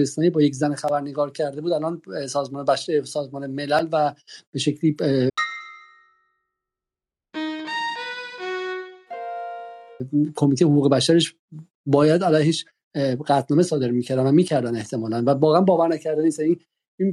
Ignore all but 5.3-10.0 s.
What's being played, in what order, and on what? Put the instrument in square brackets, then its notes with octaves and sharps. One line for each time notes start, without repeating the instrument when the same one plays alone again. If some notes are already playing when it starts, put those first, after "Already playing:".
[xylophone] D#6 E6 A#6 C7
[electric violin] D#4
A#5
B4
F#4
[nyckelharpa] A#4 [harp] C5 F5